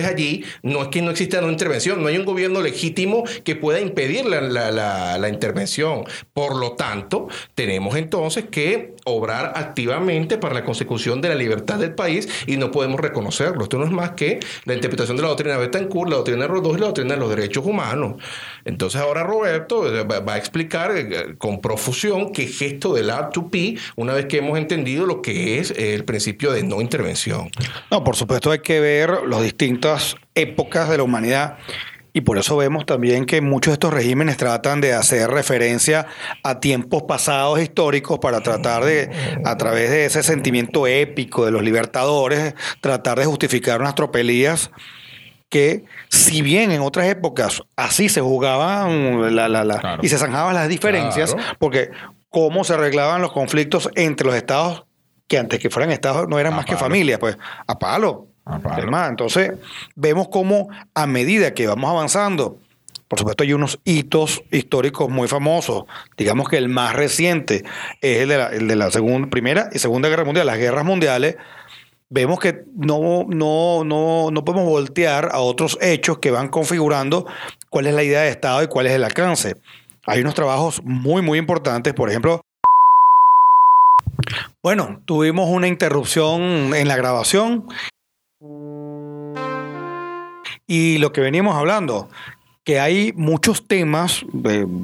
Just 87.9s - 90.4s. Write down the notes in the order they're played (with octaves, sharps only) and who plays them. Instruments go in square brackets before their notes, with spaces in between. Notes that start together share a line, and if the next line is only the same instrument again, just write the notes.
[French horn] D3
[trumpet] C4
F4